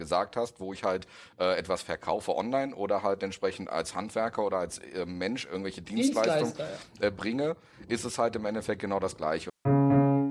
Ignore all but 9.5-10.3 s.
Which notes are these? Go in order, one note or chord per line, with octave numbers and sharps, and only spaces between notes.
C#3
C#3